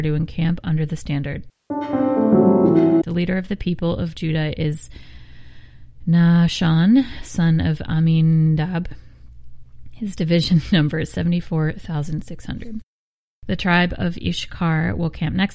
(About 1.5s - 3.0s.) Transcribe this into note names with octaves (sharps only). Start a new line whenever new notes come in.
D4
C4
A3
F#3
G3
E3